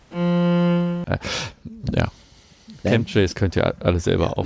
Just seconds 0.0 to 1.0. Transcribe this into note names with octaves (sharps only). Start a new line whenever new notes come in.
F3